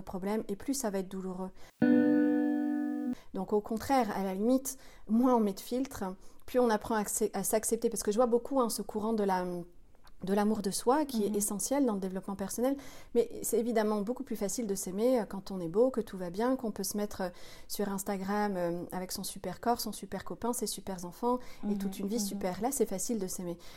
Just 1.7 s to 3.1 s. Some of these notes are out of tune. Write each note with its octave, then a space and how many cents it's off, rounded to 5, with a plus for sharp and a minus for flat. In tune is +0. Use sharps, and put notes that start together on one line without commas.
B3 +0 D4 +20